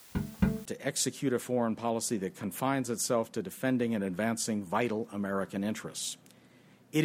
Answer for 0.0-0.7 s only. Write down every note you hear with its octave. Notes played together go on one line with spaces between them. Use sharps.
A3
A3